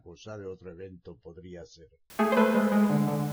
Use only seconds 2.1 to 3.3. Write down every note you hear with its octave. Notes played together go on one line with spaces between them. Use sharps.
A3 G#4
C5
A3 B4
G#3
G#3
D3
D3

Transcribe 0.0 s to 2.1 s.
cosa, de otro evento podría ser.